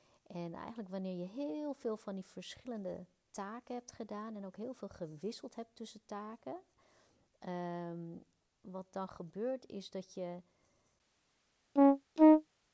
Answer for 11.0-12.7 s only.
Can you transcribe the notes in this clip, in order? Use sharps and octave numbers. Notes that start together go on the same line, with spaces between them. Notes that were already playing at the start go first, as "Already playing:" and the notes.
C#4
D#4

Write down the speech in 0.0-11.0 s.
En eigenlijk wanneer je heel veel van die verschillende taken hebt gedaan. En ook heel veel gewisseld hebt tussen taken. Um, wat dan gebeurt is dat je